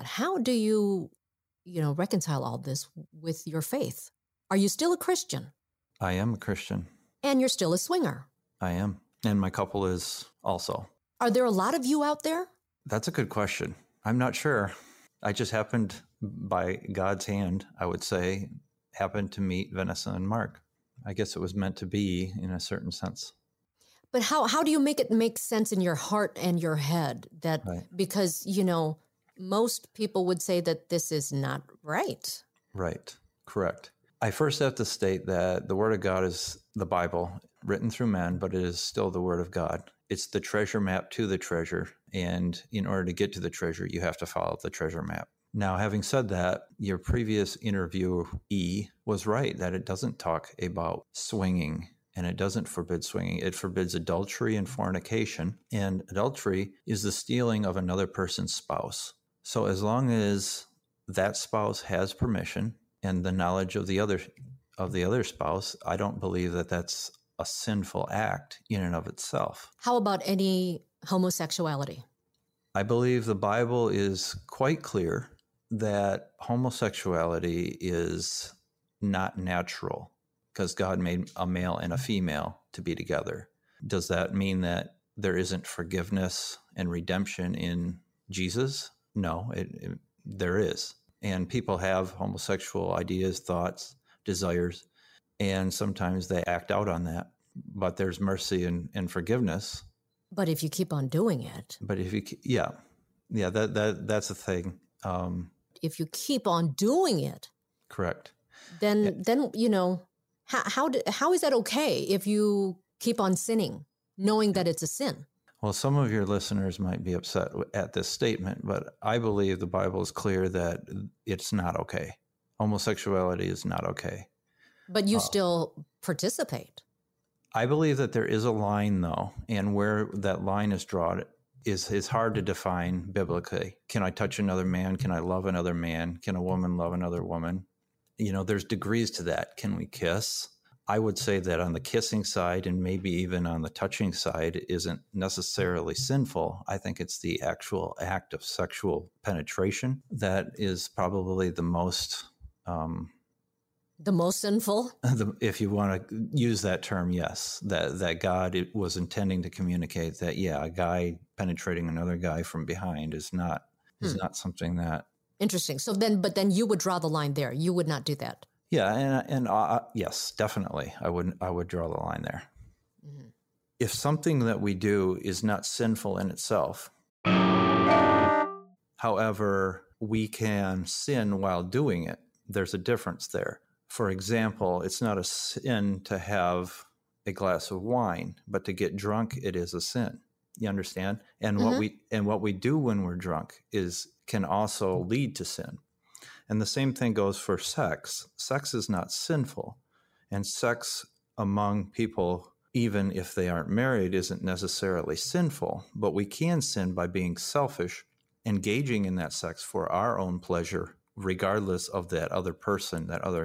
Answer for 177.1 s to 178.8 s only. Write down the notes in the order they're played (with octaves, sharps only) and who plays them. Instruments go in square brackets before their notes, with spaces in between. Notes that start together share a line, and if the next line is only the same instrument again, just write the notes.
[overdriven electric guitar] F#2 A2 [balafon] F#3 [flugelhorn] G4
[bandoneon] D4 D#4 [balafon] E5 F5